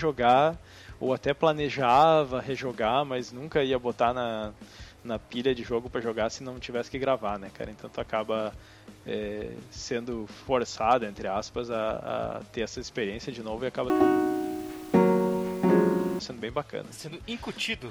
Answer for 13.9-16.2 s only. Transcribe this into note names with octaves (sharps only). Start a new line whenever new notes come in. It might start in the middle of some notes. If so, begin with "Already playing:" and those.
Already playing: D#4 F#4
D#4 F#4
F#3 A#3
F#3
F3 G#3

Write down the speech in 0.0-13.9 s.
jogar, ou até planejava rejogar, mas nunca ia botar na, na pilha de jogo para jogar se não tivesse que gravar, né, cara? Então tu acaba é, sendo forçado, entre aspas, a, a, ter essa experiência de novo e acaba